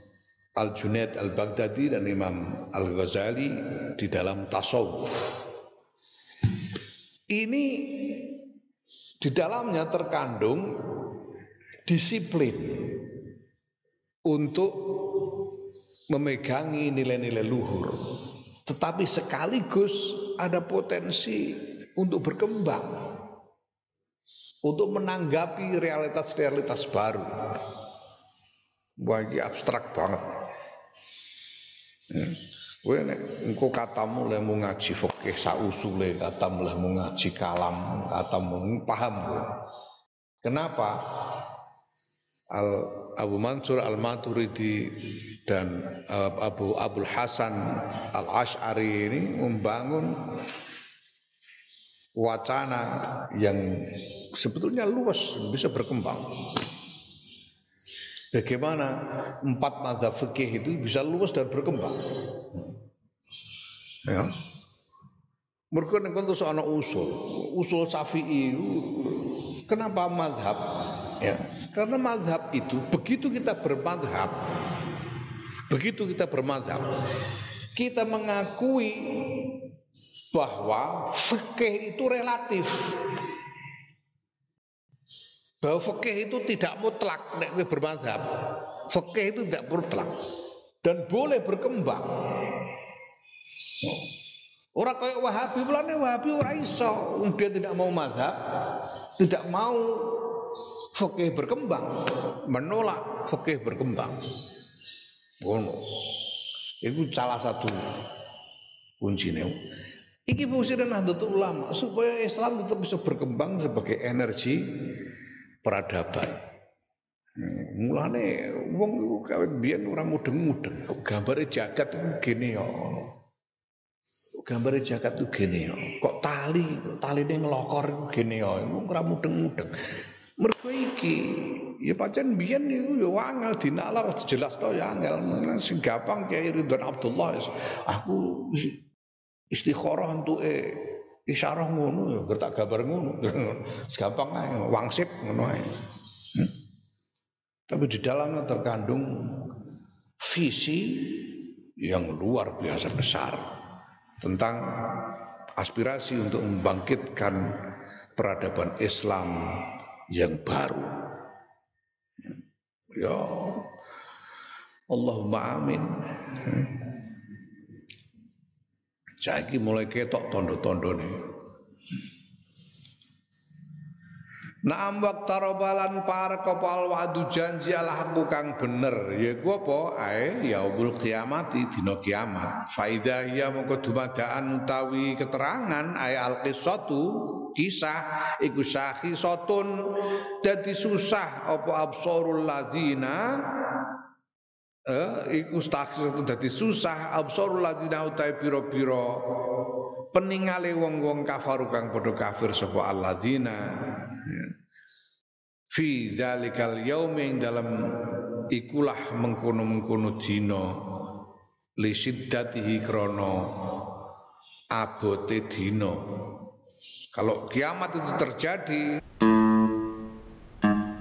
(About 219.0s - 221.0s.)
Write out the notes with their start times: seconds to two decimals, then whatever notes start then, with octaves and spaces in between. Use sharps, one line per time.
219.22 A2
220.64 G#2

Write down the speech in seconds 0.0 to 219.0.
Al-Junaid Al-Baghdadi dan Imam Al-Ghazali di dalam tasawuf. Ini di dalamnya terkandung disiplin untuk memegangi nilai-nilai luhur tetapi sekaligus ada potensi untuk berkembang untuk menanggapi realitas-realitas baru bagi abstrak banget. Kowe nek engko katamu le mau ngaji fikih sausule katamu mau ngaji kalam katamu paham kowe. Kenapa? Al Abu Mansur Al Maturidi dan uh, Abu Abdul Hasan Al Ash'ari ini membangun wacana yang sebetulnya luas bisa berkembang. Bagaimana empat mazhab fikih itu bisa luas dan berkembang. Ya. Mereka nek kono ana usul, usul Syafi'i kenapa mazhab? Ya, karena mazhab itu begitu kita bermazhab, begitu kita bermazhab, kita mengakui bahwa fikih itu relatif. Bahwa fikih itu tidak mutlak nek bermazhab. Fikih itu tidak mutlak dan boleh berkembang. Orang kayak Wahabi, mulane Wahabi ora iso, dia tidak mau mazhab, tidak mau fikih berkembang, menolak fikih berkembang. Ngono. Itu salah satu kuncinya. Iki fungsi Nahdlatul Ulama supaya Islam tetap bisa berkembang sebagai energi peradaban. Mulane wong iku kawit biyen ora mudeng-mudeng. Gambare jagat iku gene ya. Gambare jagat itu gini ya. Kok tali, tali ini ngelokor itu gini ya. Itu ora mudeng-mudeng. Mergo iki ya pancen biyen niku ya angel dinalar jelas to ya angel. Sing gampang Kiai Ridwan Abdullah aku istikharah entuke isyarah ngono ya gertak gambar ngono. Segampang ae wangsit ngono ae. Hmm? Tapi di dalamnya terkandung visi yang luar biasa besar tentang aspirasi untuk membangkitkan peradaban Islam yang baru. Ya Allahumma amin. Saiki mulai ketok tondo-tondo nih. Naam waqtarobalan par kopal wadu janji ala haku kang bener. Ya gua apa? Ae yaumul kiamati dina kiamat. Faida ya mongko dumadaan utawi keterangan. Ae al qissatu kisah iku sotun. Dadi susah apa absarul lazina eh iku satu dadi susah. Absarul lazina utawi pira-pira. Peningale wong-wong kafaru kang padha kafir sapa alladzina. Fi zalikal yaumi dalam ikulah mengkono-mengkono dina. Li siddatihi krana abote dina. Kalau kiamat itu terjadi